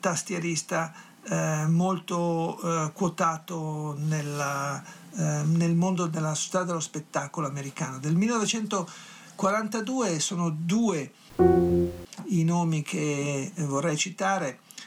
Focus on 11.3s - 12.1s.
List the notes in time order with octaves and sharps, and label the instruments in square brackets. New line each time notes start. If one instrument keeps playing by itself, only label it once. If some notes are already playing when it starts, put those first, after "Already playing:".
[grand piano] F2 F#4
F2
F2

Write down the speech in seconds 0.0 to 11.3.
tastierista eh, molto eh, quotato nella, nel mondo della società dello spettacolo americano. Del 1942 sono due